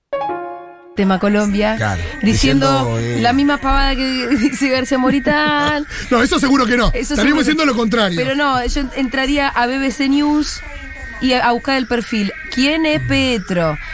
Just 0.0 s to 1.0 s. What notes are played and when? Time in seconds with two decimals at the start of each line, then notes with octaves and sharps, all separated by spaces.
0.13 C#5
0.21 G#5
0.29 F4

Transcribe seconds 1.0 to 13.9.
tema Colombia, Claro, diciendo, diciendo, eh, la misma pavada que dice García Moritán. No, eso seguro que no. Eso Estaríamos diciendo lo contrario. Pero no, yo entraría a BBC News y a, a buscar el perfil. ¿Quién es Petro?